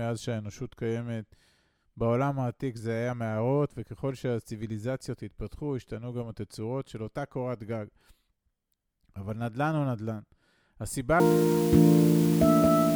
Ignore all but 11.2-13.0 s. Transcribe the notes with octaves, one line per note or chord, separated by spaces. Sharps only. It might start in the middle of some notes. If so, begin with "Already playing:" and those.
Already playing: E3 A3 D4 F4 A#4
E3 A3 D4 F4
E3 A#3 D4 E5
E5